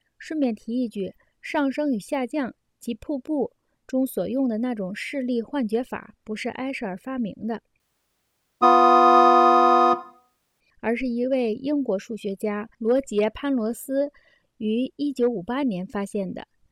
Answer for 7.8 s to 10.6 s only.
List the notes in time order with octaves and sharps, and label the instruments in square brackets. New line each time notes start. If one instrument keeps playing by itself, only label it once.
[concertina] B3 F4 D#6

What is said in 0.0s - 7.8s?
顺便提一句，上升与下降及瀑布。中所用的那种视力幻觉法不是埃舍尔发明的，